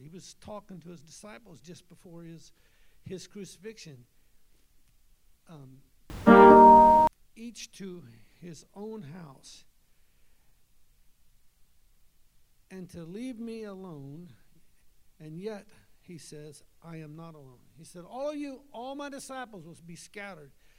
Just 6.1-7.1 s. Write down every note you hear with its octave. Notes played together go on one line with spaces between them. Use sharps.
G3 A#3 D#4
D#4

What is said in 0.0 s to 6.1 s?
He was talking to his disciples just before his, his crucifixion. Um,